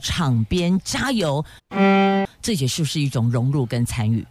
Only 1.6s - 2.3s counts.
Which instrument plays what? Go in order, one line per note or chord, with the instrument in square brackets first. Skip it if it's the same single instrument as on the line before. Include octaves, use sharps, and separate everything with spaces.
[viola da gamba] G3